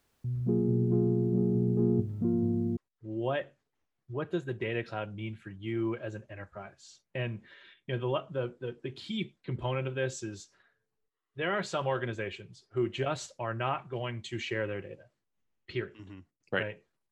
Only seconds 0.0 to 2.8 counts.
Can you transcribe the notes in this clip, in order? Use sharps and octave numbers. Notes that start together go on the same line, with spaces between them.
B2
F#3 A#3 F4 G#4
B2
F#3 A#3 F4 G#4
B2
F#3 A#3 F4 G#4
B2
F#3 A#3 F4 G#4
G#2
F3 A#3 F4
G#2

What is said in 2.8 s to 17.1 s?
what what does the data cloud mean for you as an enterprise and you know the, the the the, key component of this is there are some organizations who just are not going to share their data period mm-hmm. right, right?